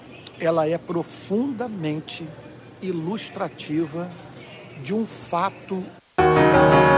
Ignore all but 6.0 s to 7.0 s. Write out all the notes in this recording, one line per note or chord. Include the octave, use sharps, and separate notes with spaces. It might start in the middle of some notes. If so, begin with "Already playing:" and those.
D#2 F#4
C#3 F#3 D#4
D#2 C#4
C#3 F#3 C#4